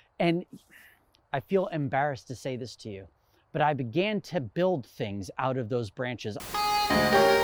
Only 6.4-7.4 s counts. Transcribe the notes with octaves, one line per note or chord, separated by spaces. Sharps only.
G#4
D2 G#3 D#5
G4 A#4 C#5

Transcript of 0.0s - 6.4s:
And I feel embarrassed to say this to you, but I began to build things out of those branches.